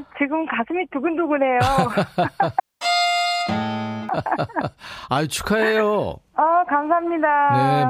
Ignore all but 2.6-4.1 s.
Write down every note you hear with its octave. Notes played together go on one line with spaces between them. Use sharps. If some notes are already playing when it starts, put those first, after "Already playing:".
F5 D#6
A2 G#3